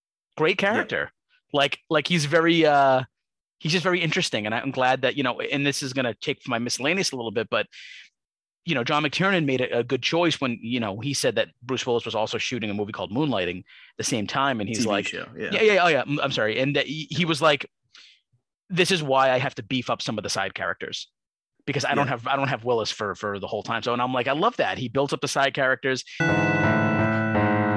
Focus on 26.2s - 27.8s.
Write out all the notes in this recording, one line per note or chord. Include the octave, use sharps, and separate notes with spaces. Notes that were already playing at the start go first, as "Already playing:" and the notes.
Already playing: D3 E3 F#6 B6 E7
G#2
A2
A2
G#2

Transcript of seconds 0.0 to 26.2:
great character yeah. like like he's very uh he's just very interesting and i'm glad that you know and this is going to take my miscellaneous a little bit but you know john mctiernan made a, a, good choice when you know he said that bruce willis was also shooting a movie called moonlighting the same time and he's TV like show, yeah. yeah yeah oh yeah i'm sorry and he, he was like this is why i have to beef up some of the side characters because I yeah. don't have I don't have Willis for for the whole time. So and I'm like I love that he built up the side characters.